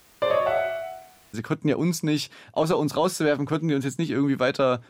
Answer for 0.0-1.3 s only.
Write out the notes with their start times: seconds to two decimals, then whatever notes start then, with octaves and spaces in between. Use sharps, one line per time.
0.22 C5 D5
0.30 C#5 D#5
0.46 E5 F#5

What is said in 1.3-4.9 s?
sie konnten ja uns nicht, außer uns rauszuwerfen, konnten die uns jetzt nicht irgendwie weiter